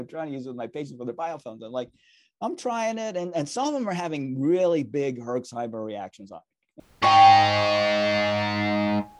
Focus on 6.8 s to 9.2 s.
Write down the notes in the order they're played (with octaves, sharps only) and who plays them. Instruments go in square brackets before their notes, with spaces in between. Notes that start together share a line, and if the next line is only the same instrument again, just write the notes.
[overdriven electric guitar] G#2 D#4 [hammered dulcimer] G5 G#5 C#6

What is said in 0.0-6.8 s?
I'm trying to use it with my patients for their biofilms. I'm like, I'm trying it. And, and some of them are having really big Herxheimer reactions on it.